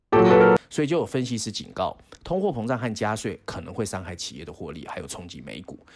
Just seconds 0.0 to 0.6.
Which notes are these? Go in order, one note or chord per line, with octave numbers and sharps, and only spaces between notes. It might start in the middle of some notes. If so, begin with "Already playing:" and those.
A#2 F#3 G4 A4
A4 B4
A#4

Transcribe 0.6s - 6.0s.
所以就有分析师警告，通货膨胀和加税可能会伤害企业的获利，还有冲击美股。